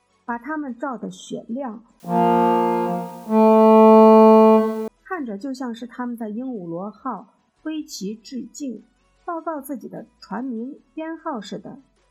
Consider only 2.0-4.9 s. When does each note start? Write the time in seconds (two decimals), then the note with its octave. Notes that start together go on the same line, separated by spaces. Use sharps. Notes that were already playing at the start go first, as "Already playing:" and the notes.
2.05 F3 A#3
3.27 A3